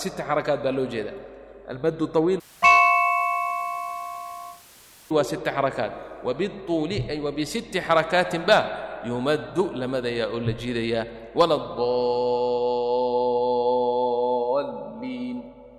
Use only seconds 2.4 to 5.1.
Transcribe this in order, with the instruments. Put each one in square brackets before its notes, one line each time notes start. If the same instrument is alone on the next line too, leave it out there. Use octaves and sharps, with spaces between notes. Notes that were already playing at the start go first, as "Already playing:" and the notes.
[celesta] F5 C6 C#6 C#7 E7